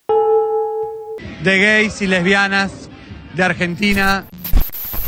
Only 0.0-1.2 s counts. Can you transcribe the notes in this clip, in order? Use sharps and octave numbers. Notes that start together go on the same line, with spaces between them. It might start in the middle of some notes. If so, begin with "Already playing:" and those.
A4 G#5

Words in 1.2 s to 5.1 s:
de gays y lesbianas de Argentina.